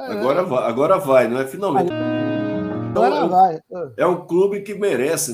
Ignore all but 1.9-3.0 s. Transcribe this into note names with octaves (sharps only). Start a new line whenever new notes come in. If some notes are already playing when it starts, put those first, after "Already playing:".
Already playing: A#2 D#4
B3
C#3
G#3
F#2
A#2